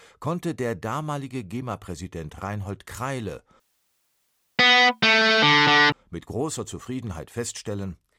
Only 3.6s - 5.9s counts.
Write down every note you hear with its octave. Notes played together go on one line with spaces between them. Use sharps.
B3
A3
D3
D3